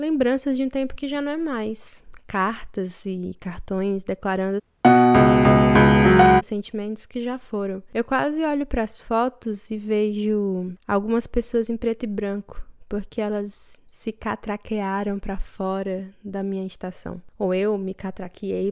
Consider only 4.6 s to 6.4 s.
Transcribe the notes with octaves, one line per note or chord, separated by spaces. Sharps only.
B2 F#5
C#2
C#2
C#2
F#3
F#5